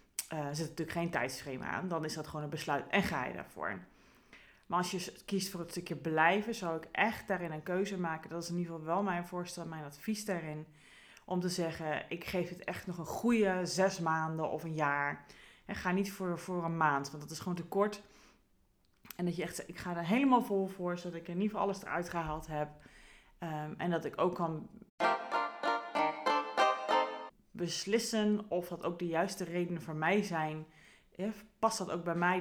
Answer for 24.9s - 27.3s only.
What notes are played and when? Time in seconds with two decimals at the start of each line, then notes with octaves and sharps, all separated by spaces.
25.00 F3 A3 C4 G4 A#4
25.32 D4 F4 A#4 D5
25.63 D4 F4 A#4
25.95 D#3 A3 D4
26.26 D4 A4 C5
26.58 D4 G4 C5 D#5
26.89 C4 D#4 A4 D#5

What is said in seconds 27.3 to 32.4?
beslissen of dat ook de juiste redenen voor mij zijn. Past dat ook bij mij?